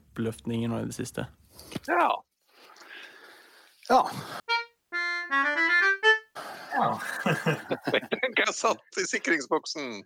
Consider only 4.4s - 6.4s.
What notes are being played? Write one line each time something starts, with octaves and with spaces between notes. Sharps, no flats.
A#4
F4
C#4
D4
E4
F4
G4
A4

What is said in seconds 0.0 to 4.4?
oppløftninger nå i det siste. Ja. Ja.